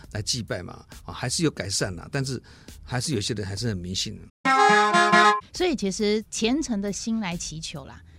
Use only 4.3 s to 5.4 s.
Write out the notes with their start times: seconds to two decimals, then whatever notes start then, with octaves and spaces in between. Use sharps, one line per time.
4.45 C4
4.58 G#4
4.69 G#3
4.93 G#3 F4
5.12 G#3 F4
5.24 G#4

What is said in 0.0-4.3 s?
来祭拜嘛，啊，还是有改善啦，但是还是有些人还是很迷信。